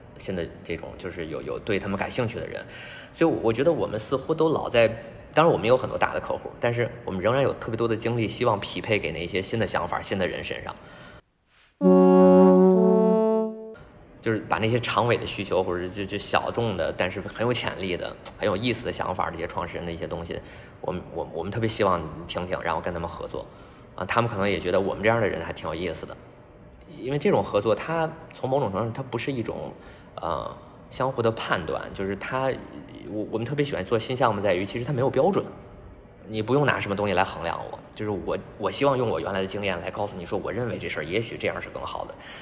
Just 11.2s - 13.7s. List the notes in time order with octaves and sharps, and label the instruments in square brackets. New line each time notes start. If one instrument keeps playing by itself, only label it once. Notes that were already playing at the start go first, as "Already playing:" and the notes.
[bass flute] F#3 [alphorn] C#4
[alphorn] A3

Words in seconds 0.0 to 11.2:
新的这种，就是有有对他们感兴趣的人。所以我觉得我们似乎都老在，当然我们有很多大的客户，但是我们仍然有特别多的精力，希望匹配给那些新的想法、新的人身上。